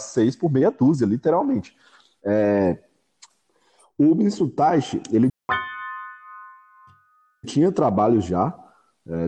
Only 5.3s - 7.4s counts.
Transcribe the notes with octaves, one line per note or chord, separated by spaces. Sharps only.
C6 D#6 F#6 A6 C#7 G7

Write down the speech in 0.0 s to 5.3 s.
seis por meia dúzia, literalmente. É, o ministro Taixe, ele